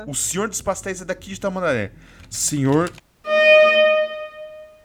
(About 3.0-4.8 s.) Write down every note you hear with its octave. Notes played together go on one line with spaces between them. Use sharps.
D#5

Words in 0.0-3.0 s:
O Senhor dos Pastéis é daqui de Tamandaré. Senhor